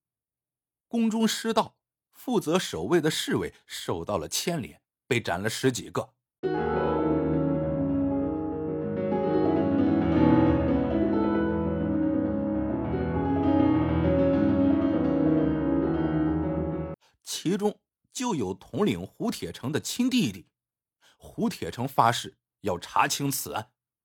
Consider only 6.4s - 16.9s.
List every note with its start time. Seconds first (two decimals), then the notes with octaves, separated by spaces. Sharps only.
6.43 D#3 F#4
6.54 D#2 G#4
6.66 A4
6.73 F#3 B4
6.83 B4
6.87 D#3 A4
6.98 D#2 E4
7.10 C#4
7.18 D#2 D#4
7.32 C#3 C#4
7.47 F#3
7.55 C#4
7.63 C#2
7.77 F#2 C#4
7.89 C#4
7.92 F#2
8.00 C#4
8.07 F#2 G#4
8.22 D#3
8.37 D#3
8.52 D#3
8.67 F#3
8.81 G#2
8.97 F#3
9.11 F#3 G#4
9.23 F#4
9.26 D#3
9.33 F#4
9.42 F#2 E4
9.56 G#2 C#4
9.71 G#2
9.78 B3
9.86 E3
10.01 E2 C#4
10.12 B2 D#4
10.23 B3
10.30 E2 C#4
10.46 C#2 C#4
10.57 C#2 C#4
10.68 B3
10.75 C#3 C#4
10.90 G#2 E4
11.02 G#2 F#4
11.13 A4
11.20 G#2 B4
11.35 E2 B4
11.51 E2
11.65 F#3
11.80 G#2 C#4
11.91 G#2 D#4
12.02 C#4
12.10 G#2 B3
12.24 C#2 C#4
12.39 C#3
12.47 D#4
12.55 C#2
12.69 B2 E4
12.84 E2
12.92 F#4
12.99 B2
13.14 F#2 G#4
13.25 F#2 G#4
13.36 E4
13.43 C#3 C#4 D#4
13.59 B2 D#4
13.74 E2
13.81 D#4
13.89 E2
14.04 F#3 C#4
14.19 F#3
14.33 G#2 C#4
14.48 F#2 C#4
14.60 F#2 D#4
14.70 E4
14.78 F#2 D#4
14.93 D#2 B3
15.04 F#3 C#4
15.16 D#4
15.23 D#3 E4
15.37 C#2 D#4
15.50 C#4
15.53 C#2
15.61 C#4
15.67 E3 G#4
15.82 D#2 F#4
15.94 D#2 D#4
16.05 E4
16.12 D#2
16.27 E2 G#4
16.43 F#3
16.58 F#3
16.72 F#3